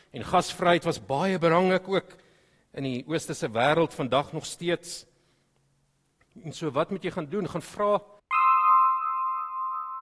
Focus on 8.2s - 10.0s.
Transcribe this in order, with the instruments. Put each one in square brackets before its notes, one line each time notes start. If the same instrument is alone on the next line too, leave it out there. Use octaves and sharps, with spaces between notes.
[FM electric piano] C6 D#6 E6